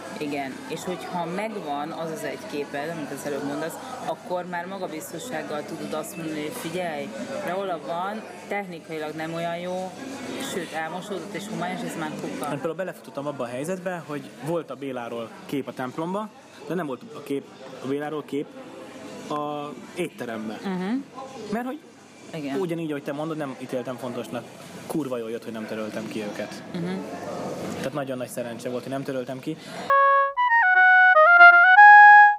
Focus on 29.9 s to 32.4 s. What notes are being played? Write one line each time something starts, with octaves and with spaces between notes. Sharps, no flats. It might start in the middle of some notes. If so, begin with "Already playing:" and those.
Already playing: C#5
B5
A#5
F#5
F#5
D#5
F5
F5
F5
F#5
G#5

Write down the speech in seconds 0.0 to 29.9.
Igen, és hogyha megvan az az egy képed, amit az előbb mondasz, akkor már magabiztossággal tudod azt mondani, hogy figyelj, Raola van, technikailag nem olyan jó, sőt elmosódott és homályos, ez már kuka. például belefutottam abba a helyzetbe, hogy volt a Béláról kép a templomba, de nem volt a kép a Béláról kép a étteremben. Uh-huh. Mert hogy Igen. ugyanígy, ahogy te mondod, nem ítéltem fontosnak. Kurva jól jött, hogy nem töröltem ki őket. Uh-huh. Tehát nagyon nagy szerencse volt, hogy nem töröltem ki.